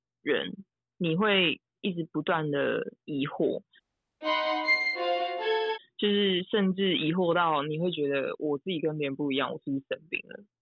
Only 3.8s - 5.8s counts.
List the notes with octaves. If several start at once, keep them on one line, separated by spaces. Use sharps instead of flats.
D#4 F#5 B5 C6
C7
F4 F#4 C5 F5
A4 G#6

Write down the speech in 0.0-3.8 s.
人，你会一直不断的疑惑，